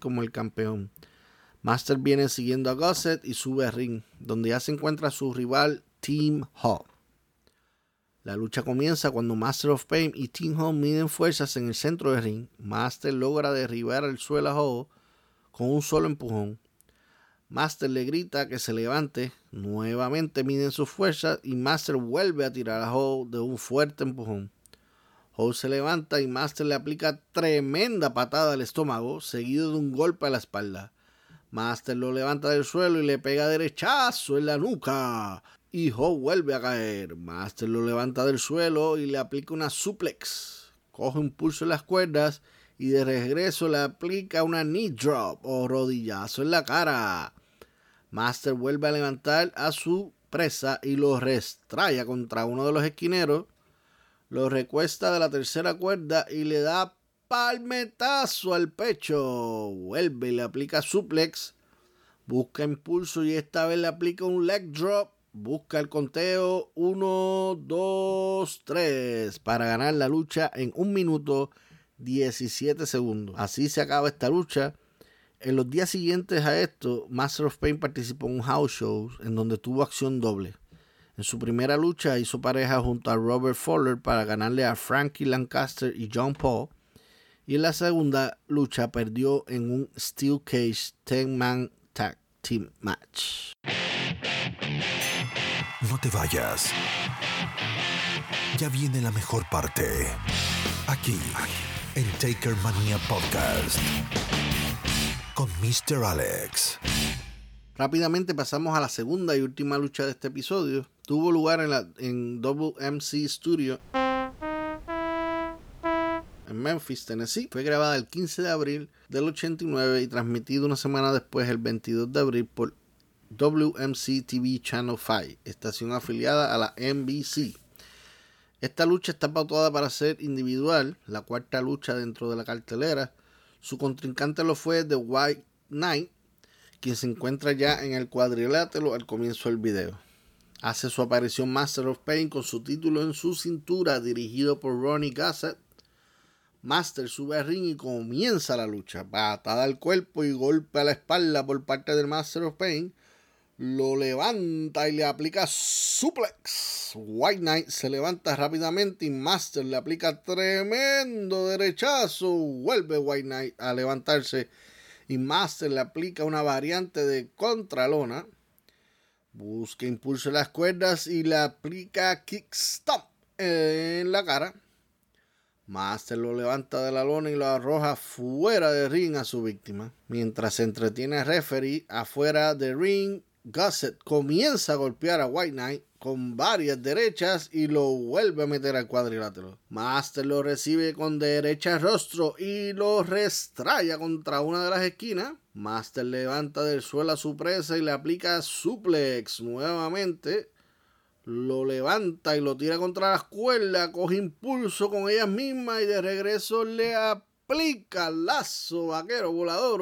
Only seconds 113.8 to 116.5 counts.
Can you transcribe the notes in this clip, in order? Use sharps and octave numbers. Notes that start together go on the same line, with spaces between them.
C4
D#4
E4
E4